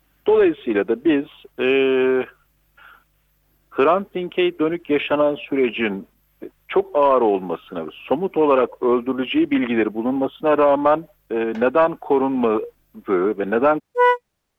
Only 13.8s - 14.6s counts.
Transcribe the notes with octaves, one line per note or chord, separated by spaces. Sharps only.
B4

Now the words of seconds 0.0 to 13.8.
Dolayısıyla da biz e, Hrant Dink'e dönük yaşanan sürecin çok ağır olmasına ve somut olarak öldürüleceği bilgileri bulunmasına rağmen e, neden korunmadığı ve neden